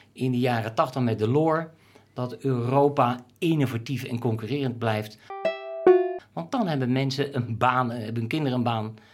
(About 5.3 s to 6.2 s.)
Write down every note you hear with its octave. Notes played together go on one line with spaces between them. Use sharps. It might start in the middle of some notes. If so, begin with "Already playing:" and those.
Already playing: G4
E5
F4 F#4